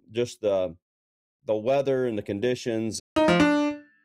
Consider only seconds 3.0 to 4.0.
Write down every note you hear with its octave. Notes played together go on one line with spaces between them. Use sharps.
D#4
F3
D4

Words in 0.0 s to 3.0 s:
just the the weather and the conditions